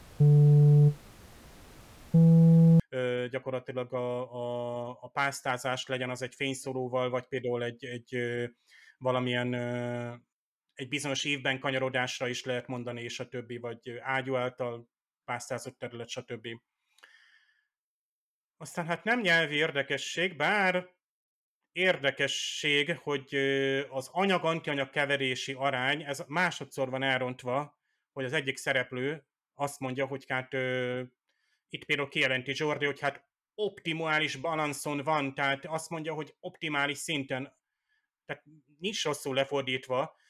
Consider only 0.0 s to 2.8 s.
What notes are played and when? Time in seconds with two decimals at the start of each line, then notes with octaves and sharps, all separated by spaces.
0.20 D3
2.14 E3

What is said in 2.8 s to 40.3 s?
gyakorlatilag a, a, a pásztázás legyen az egy fényszóróval, vagy például egy, egy valamilyen egy bizonyos évben kanyarodásra is lehet mondani, és a többi, vagy ágyú által pásztázott terület, stb. Aztán hát nem nyelvi érdekesség, bár érdekesség, hogy az anyag-antianyag keverési arány, ez másodszor van elrontva, hogy az egyik szereplő azt mondja, hogy hát itt például kijelenti Jordi, hogy hát optimális balanszon van, tehát azt mondja, hogy optimális szinten, tehát nincs rosszul lefordítva,